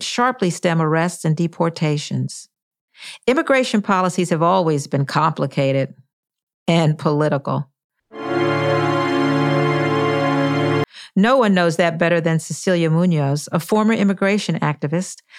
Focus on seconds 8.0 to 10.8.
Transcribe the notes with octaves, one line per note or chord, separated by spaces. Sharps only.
A2 D3 C#4 F4 C6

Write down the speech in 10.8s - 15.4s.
No one knows that better than Cecilia Munoz, a former immigration activist,